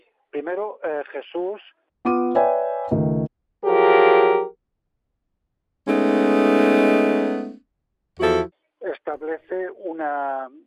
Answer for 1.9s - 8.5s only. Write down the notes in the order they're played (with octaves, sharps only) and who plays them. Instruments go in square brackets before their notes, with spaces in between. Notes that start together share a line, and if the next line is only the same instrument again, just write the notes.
[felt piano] B3 F4 D6 D#7
B4 C#5 D5 E5 G5 G#5
C#2 D#3 A3
[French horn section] F3 F#3 G4 G#4 A#4
[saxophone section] G#3 A3 B3 C#4 D#4
E2 F3 E4 F#4 A4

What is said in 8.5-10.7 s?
establece una